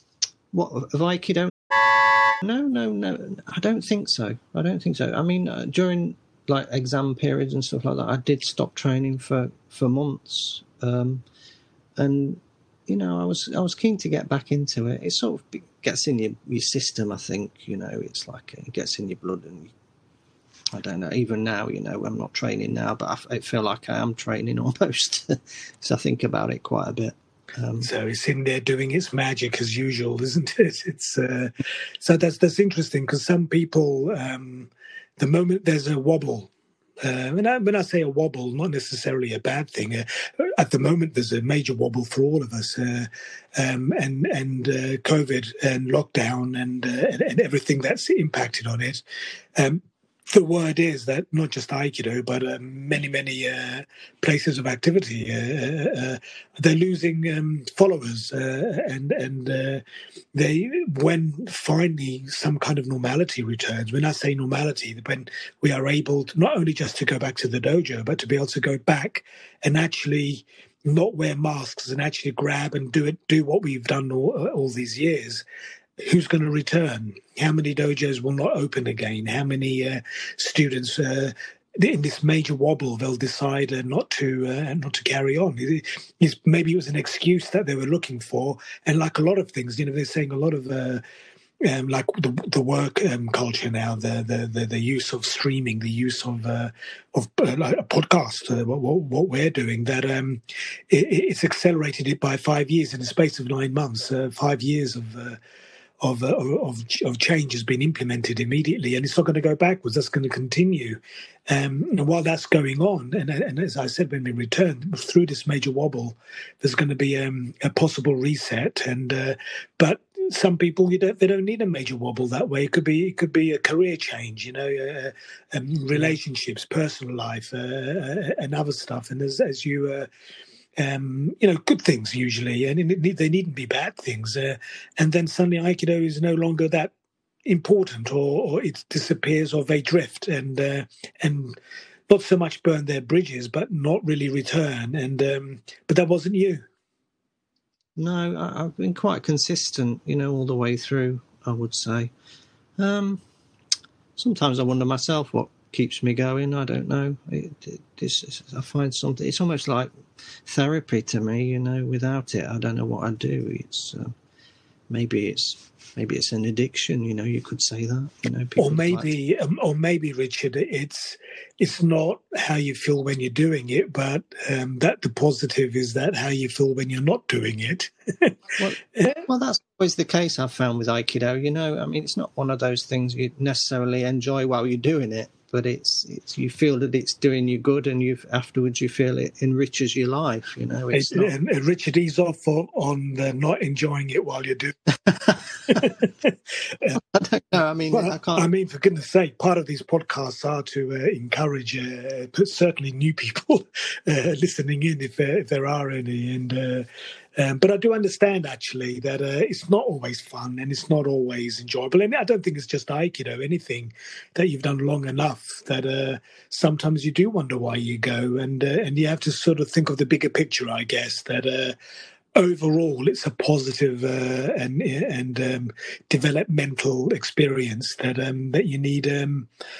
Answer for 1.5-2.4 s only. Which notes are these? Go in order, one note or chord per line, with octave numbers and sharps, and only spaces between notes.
C#5 A5 B5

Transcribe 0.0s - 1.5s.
what of Aikido?